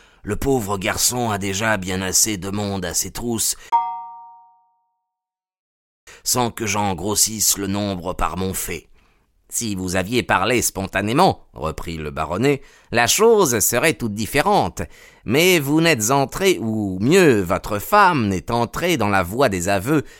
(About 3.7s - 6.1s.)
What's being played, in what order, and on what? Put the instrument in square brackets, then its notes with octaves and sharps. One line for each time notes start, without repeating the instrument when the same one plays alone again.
[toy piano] F#5 A#5 D6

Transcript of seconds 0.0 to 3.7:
Le pauvre garçon a déjà bien assez de monde à ses trousses,